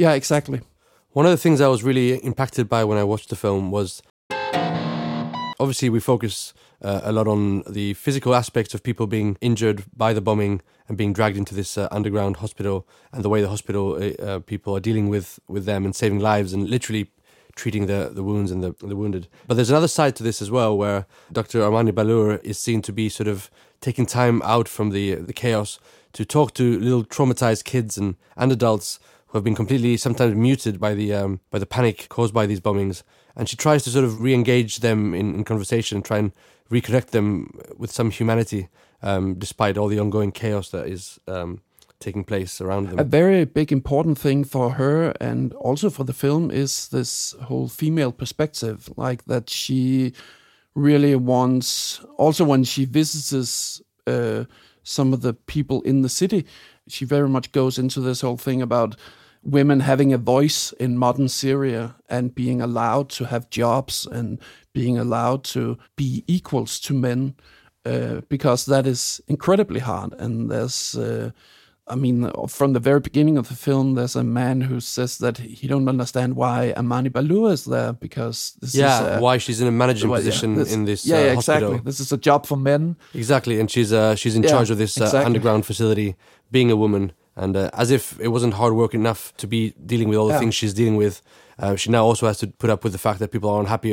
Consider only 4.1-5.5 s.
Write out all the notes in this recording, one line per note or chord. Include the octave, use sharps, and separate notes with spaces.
G#4 C5 A5
A#2 D3 E3 F3 F#4
A#2 D#3
B5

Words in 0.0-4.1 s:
yeah, exactly. One of the things I was really impacted by when I watched the film was